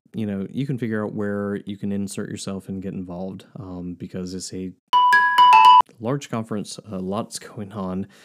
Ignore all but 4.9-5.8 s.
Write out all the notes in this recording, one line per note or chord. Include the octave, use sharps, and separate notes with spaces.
B5
G#6
B5
A5
B5